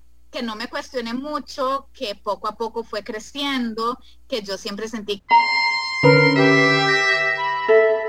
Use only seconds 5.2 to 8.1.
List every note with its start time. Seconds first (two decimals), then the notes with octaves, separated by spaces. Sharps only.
5.31 A#5 C6
6.03 D3 C#4 A#4 B4 A#5
6.36 G4 E5
6.89 A#6
7.38 B5
7.68 A4 E5